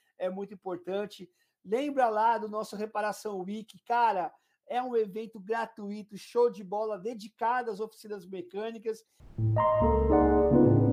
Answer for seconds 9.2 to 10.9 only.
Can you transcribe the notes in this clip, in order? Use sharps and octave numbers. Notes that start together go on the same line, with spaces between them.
A2
D#5 A#5 C6
C#2 A#3 A4
D#4 G#4 D5 F#5
C#3 A#3 B3 D#4 F4 B4
A2 C4 D4